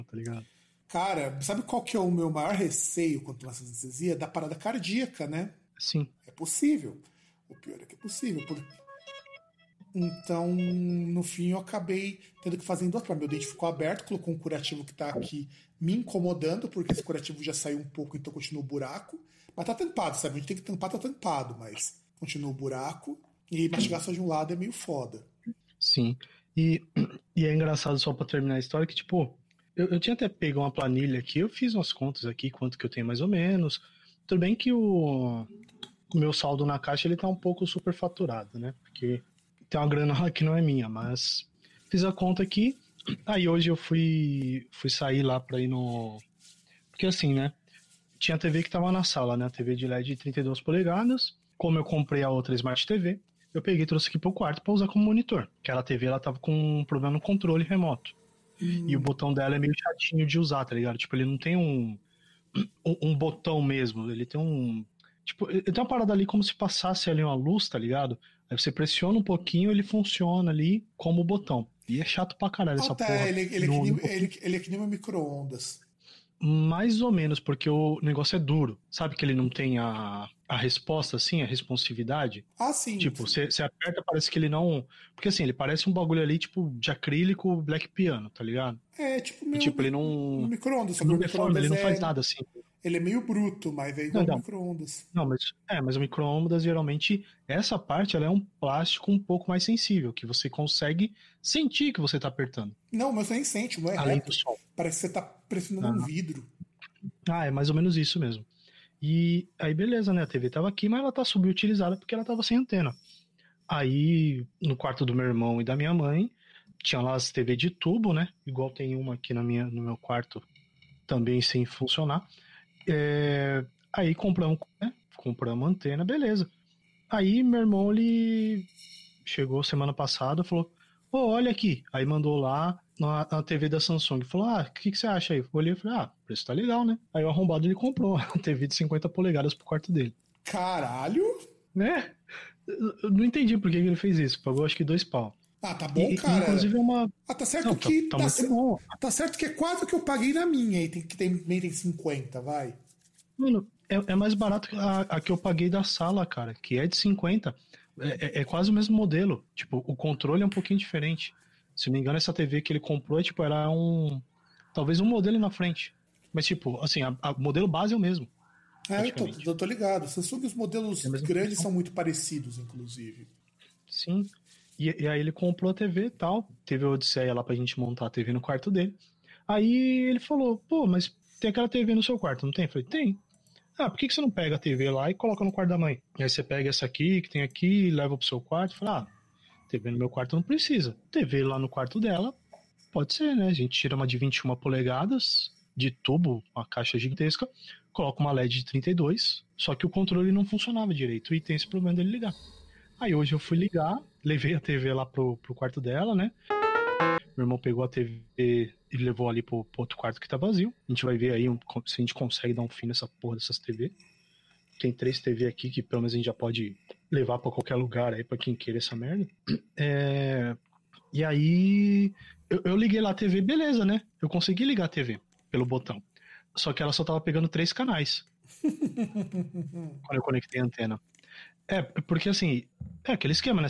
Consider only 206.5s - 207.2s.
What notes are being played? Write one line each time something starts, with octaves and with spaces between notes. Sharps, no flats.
G#4
A4
A#4
B4
E3 C5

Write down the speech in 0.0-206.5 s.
tá ligado? Cara, sabe qual que é o meu maior receio quando toma essa anestesia? Da parada cardíaca, né? Sim. É possível. O pior é que é possível. Porque... Então, no fim, eu acabei tendo que fazer em duas Meu dente ficou aberto, colocou um curativo que tá aqui me incomodando, porque esse curativo já saiu um pouco, então continua o buraco. Mas tá tampado, sabe? A gente tem que tampar, tá tampado, mas continua o buraco. E mastigar só de um lado é meio foda. Sim. E, e é engraçado, só pra terminar a história, que, tipo, eu, eu tinha até pego uma planilha aqui, eu fiz umas contas aqui, quanto que eu tenho mais ou menos. Tudo bem que o, o meu saldo na caixa ele tá um pouco superfaturado, né? Porque tem uma grana lá que não é minha, mas fiz a conta aqui. Aí hoje eu fui fui sair lá para ir no porque assim, né? Tinha a TV que tava na sala, né? TV de LED de 32 polegadas. Como eu comprei a outra Smart TV, eu peguei e trouxe aqui pro quarto para usar como monitor. Que a TV ela tava com um problema no controle remoto. Hum. E o botão dela é meio chatinho de usar, tá ligado? Tipo, ele não tem um um, um botão mesmo, ele tem um Tipo, ele tem uma parada ali como se passasse ali uma luz, tá ligado? Aí você pressiona um pouquinho, ele funciona ali como botão. E é chato pra caralho essa tá, porra. Ele, ele, no, é que nem, ele, ele é que nem um micro-ondas. Mais ou menos, porque o negócio é duro. Sabe que ele não tem a, a resposta, assim, a responsividade? Ah, sim. Tipo, você aperta, parece que ele não. Porque assim, ele parece um bagulho ali, tipo, de acrílico black piano, tá ligado? É, tipo, e, tipo, ele não. micro-ondas, não deforma, ele não faz é... nada assim. Ele é meio bruto, mas é igual micro-ondas. Não, mas é, mas o micro-ondas geralmente essa parte ela é um plástico um pouco mais sensível, que você consegue sentir que você está apertando. Não, mas você nem sente, não é Além reto. do sol. Parece que você está pressionando ah. um vidro. Ah, é mais ou menos isso mesmo. E aí beleza, né? A TV tava aqui, mas ela tá subutilizada porque ela tava sem antena. Aí no quarto do meu irmão e da minha mãe tinha lá as TV de tubo, né? Igual tem uma aqui na minha, no meu quarto também sem funcionar. É, aí compramos, né? compramos antena, beleza. Aí meu irmão, ele chegou semana passada, falou, oh, olha aqui. Aí mandou lá na, na TV da Samsung, falou, ah, o que, que você acha aí? Eu olhei e falei, ah, o preço tá legal, né? Aí o arrombado, ele comprou a TV de 50 polegadas pro quarto dele. Caralho! Né? Eu não entendi por que ele fez isso. Pagou acho que dois pau. Ah, tá bom, e, cara. Inclusive é uma. Ah, tá certo não, que. Tá, tá, bom. Tá certo que é quase o que eu paguei na minha, e tem, que tem, também tem 50, vai. Mano, é, é mais barato que a, a, que eu paguei da sala, cara, que é de 50. É, é, é, quase o mesmo modelo. Tipo, o controle é um pouquinho diferente. Se não me engano, essa TV que ele comprou, é, tipo, era um. Talvez um modelo na frente. Mas, tipo, assim, o modelo base é o mesmo. É, eu tô, eu tô ligado. Samsung, os modelos é grandes são muito parecidos, inclusive. Sim. E, e, aí ele comprou a TV e tal. Teve a Odisseia lá pra gente montar a TV no quarto dele. Aí ele falou, pô, mas tem aquela TV no seu quarto, não tem? Eu falei, tem. Ah, por que, que você não pega a TV lá e coloca no quarto da mãe? E aí você pega essa aqui, que tem aqui, leva pro seu quarto e fala, ah, TV no meu quarto não precisa. TV lá no quarto dela, pode ser, né? A gente tira uma de 21 polegadas, de tubo, uma caixa gigantesca, coloca uma LED de 32, só que o controle não funcionava direito e tem esse problema dele ligar. Aí hoje eu fui ligar, levei a TV lá pro, pro quarto dela, né?